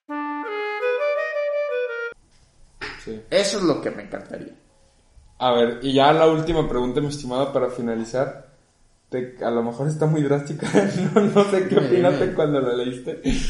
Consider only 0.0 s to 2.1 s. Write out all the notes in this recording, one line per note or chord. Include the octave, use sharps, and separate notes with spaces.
D4
A#4
G#4
B4
D5
D#5
D5
D5
B4
A#4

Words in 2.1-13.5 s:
Sí. Eso es lo que me encantaría. A ver, y ya la última pregunta, mi estimado, para finalizar. Te- a lo mejor está muy drástica, no, no sé qué opinaste cuando lo leíste.